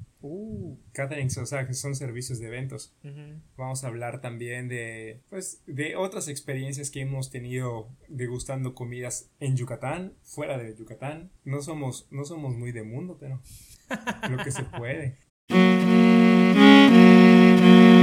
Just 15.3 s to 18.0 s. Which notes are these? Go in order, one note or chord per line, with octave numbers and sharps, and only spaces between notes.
F#3 A#3
F#3 A#3
G#3 C#4
F#3 A#3
F#3 A#3